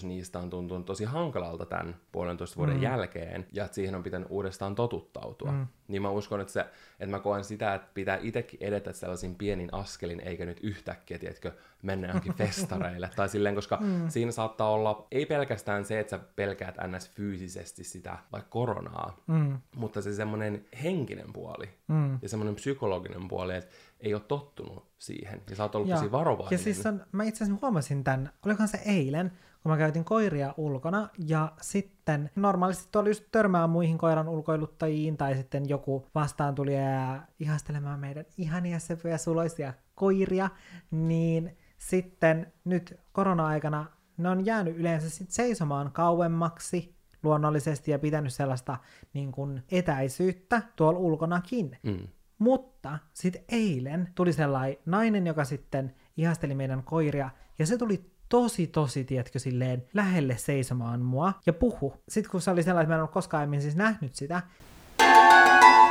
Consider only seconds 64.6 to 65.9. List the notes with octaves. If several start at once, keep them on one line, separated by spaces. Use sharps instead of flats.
F4 G#4 C#5 G5 A5
G5 A5
F#5 G#5
F#5 G#5
A5 B5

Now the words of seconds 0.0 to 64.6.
niistä on tuntunut tosi hankalalta tämän puolentoista vuoden mm. jälkeen, ja että siihen on pitänyt uudestaan totuttautua. Mm. Niin mä uskon, että, se, että mä koen sitä, että pitää itsekin edetä sellaisin pienin askelin, eikä nyt yhtäkkiä, tiedätkö, mennä johonkin festareille. tai silleen, koska mm. siinä saattaa olla, ei pelkästään se, että sä pelkäät ns. fyysisesti sitä, vaikka koronaa, mm. mutta se semmoinen henkinen puoli mm. ja semmoinen psykologinen puoli, että ei ole tottunut siihen. Ja sä oot ollut tosi varovainen. Ja siis on, mä itse asiassa huomasin tämän, olikohan se eilen, kun mä käytin koiria ulkona, ja sitten normaalisti tuolla just törmää muihin koiran ulkoiluttajiin, tai sitten joku vastaan tuli ja ihastelemaan meidän ihania sepoja suloisia koiria, niin sitten nyt korona-aikana ne on jäänyt yleensä sit seisomaan kauemmaksi luonnollisesti ja pitänyt sellaista niin kuin etäisyyttä tuolla ulkonakin. Mm. Mutta sitten eilen tuli sellainen nainen, joka sitten ihasteli meidän koiria, ja se tuli tosi, tosi, tiedätkö, silleen lähelle seisomaan mua ja puhu. Sitten kun se oli sellainen, että mä en ollut koskaan aiemmin siis nähnyt sitä,